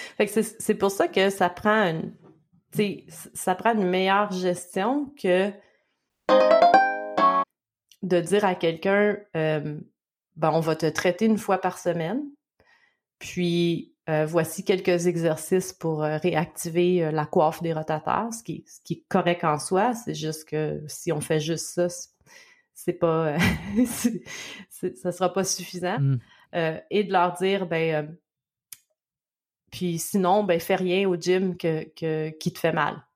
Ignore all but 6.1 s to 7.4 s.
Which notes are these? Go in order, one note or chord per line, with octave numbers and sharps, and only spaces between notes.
G#3 C4 D#4 D#5
D#5
E5
F5
G5
F#3 A3 C#4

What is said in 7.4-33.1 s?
de dire à quelqu'un euh, ben on va te traiter une fois par semaine. Puis euh, voici quelques exercices pour réactiver la coiffe des rotateurs, ce qui, ce qui est correct en soi. C'est juste que si on fait juste ça, c'est pas, ça sera pas suffisant. Mm. Euh, et de leur dire, ben, euh, puis sinon, ben, fais rien au gym que, que, qui te fait mal.